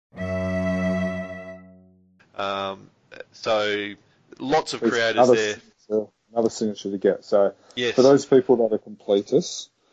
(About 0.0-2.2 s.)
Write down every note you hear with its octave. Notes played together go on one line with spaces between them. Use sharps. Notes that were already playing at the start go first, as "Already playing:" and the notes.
F#2 E5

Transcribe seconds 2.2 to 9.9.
Um, so lots of It's creators another there. signature- another signature to get. So Yes. for those people that are completists,